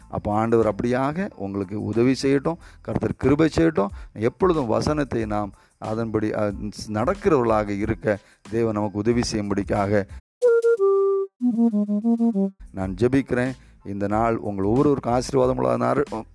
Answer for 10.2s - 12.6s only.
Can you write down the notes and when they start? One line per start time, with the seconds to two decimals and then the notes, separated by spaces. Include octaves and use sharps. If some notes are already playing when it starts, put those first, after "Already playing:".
10.42 B4
10.48 A#4
10.63 A#4
10.79 G4
11.41 B3
11.52 G#3
11.56 A#3
11.72 G#3
11.87 G#3
12.03 A#3
12.18 A#3
12.34 G3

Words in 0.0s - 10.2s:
அப்போ ஆண்டவர் அப்படியாக உங்களுக்கு உதவி செய்யட்டும் கருத்தர் கிருபை செய்யட்டும். எப்பொழுதும் வசனத்தை நாம் அதன்படி நடக்கிறவர்களாக இருக்க தேவன் நமக்கு உதவி செய்யும்படிக்காக